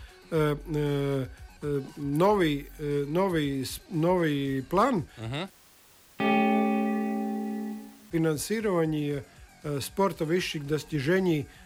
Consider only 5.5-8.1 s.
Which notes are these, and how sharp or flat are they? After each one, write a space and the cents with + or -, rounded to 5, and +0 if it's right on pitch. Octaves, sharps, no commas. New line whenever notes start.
A3 -35 C#4 +0 G4 +0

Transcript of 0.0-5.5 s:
Э, э, новый, новый план uh-huh.